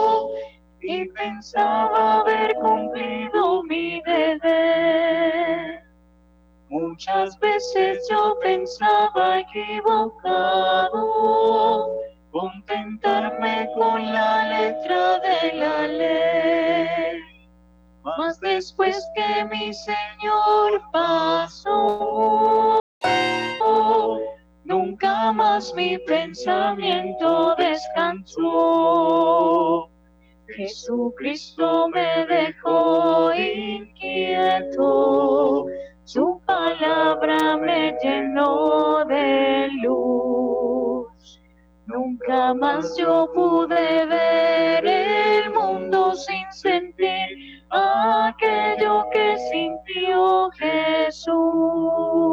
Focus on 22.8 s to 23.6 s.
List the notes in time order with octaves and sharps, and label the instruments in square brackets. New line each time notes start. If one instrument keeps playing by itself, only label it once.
[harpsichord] D#2 A#2 [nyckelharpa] C5 [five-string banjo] F#5 [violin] A#5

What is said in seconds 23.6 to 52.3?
nunca más mi pensamiento descansó. Jesucristo me dejó inquieto su palabra me llenó de luz. Nunca más yo pude ver el mundo sin sentir aquello que sintió Jesús.